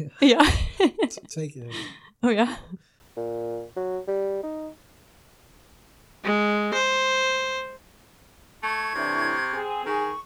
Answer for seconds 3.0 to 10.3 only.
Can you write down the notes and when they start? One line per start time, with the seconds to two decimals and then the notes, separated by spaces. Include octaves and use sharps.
3.16 A#2
3.76 F#3
4.08 G3
4.43 D#4
6.24 G#3
6.74 C5
8.63 A3 C#6 G#6
8.95 A2 C3 E3 D4
9.53 C4 G#4
9.86 D#3 G#4 C#6